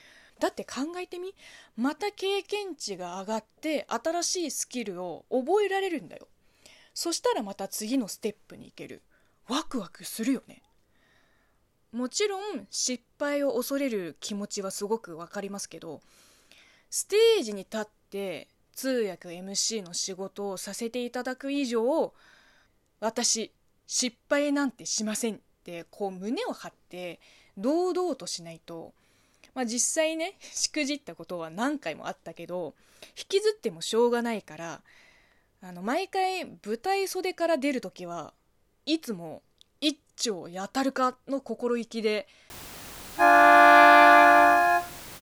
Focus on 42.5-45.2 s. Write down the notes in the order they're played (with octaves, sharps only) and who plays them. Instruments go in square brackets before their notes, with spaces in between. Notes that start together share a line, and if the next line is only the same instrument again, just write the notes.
[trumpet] D4 [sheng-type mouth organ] F4 G#5